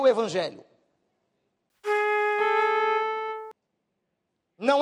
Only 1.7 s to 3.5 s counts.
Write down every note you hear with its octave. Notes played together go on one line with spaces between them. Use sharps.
G#4
A4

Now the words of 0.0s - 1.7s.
o Evangelho.